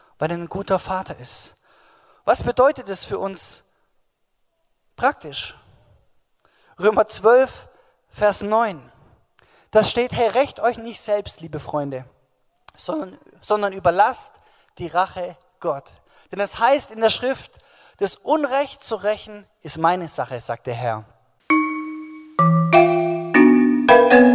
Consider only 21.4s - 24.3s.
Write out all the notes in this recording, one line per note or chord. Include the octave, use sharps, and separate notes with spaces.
D#4
E3
F4 E5 F5 G5
B3 D4 D#4 F#4
A#4 B4 E5 F5 G5 B5
B3 C4 B4 C#5 F#5